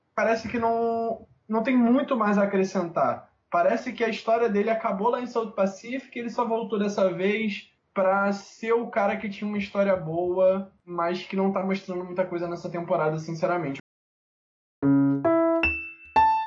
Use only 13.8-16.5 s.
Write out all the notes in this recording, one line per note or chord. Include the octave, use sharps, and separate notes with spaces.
C#3
E4
E7
A5